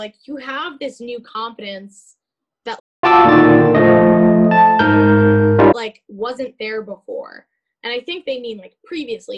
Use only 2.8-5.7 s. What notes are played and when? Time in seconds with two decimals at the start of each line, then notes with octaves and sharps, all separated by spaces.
3.03 F4 F#4 A5 D6 E6
3.25 A#2 D3 D#3 A6
3.75 F3 A3 D#5
4.51 A5
4.79 G#2 A#4 G6
5.59 G3 C#4 D#4 F4